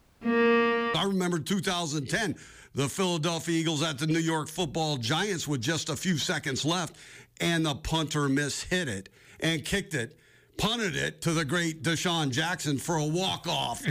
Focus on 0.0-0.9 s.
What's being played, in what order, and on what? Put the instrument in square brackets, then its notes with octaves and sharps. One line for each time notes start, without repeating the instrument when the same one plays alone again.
[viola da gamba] A#3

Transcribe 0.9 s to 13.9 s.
I remember 2010, the Philadelphia Eagles at the New York Football Giants with just a few seconds left, and the punter mishit it and kicked it, punted it to the great DeSean Jackson for a walk off.